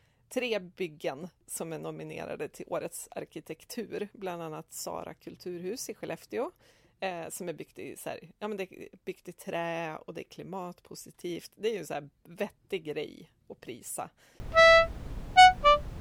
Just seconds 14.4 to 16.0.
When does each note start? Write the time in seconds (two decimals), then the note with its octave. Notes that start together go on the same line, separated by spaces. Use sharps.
14.54 E5
15.37 F#5
15.65 D5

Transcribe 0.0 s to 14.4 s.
tre byggen som är nominerade till Årets arkitektur, bland annat Sara kulturhus i Skellefteå eh, som är byggt i, så här, ja, men det är byggt i trä och det är klimatpositivt. Det är ju en så här vettig grej att prisa.